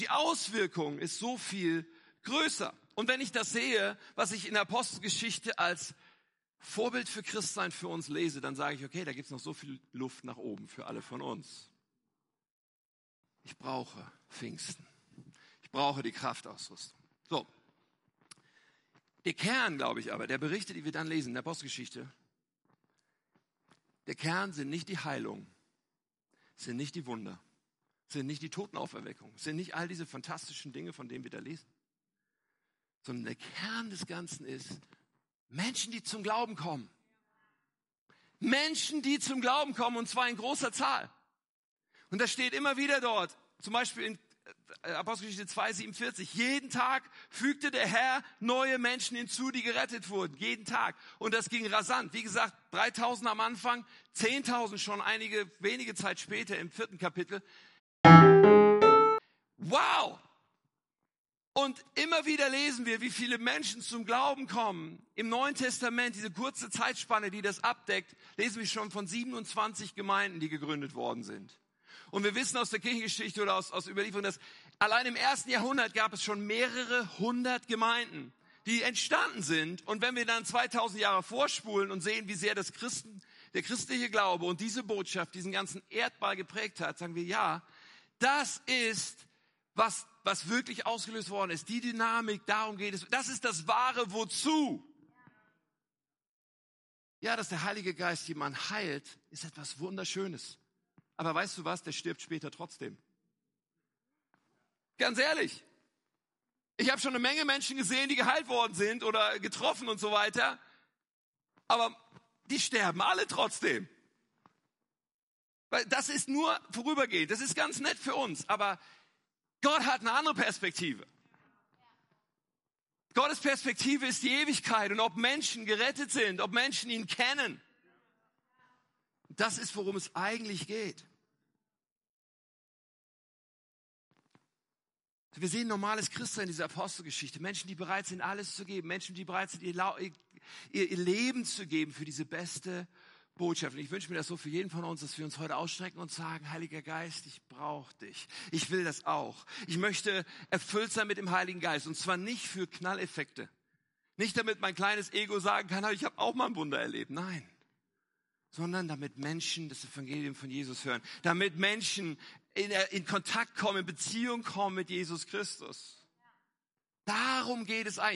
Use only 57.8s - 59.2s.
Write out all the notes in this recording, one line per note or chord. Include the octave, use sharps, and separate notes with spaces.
E3
G4
G#3
A4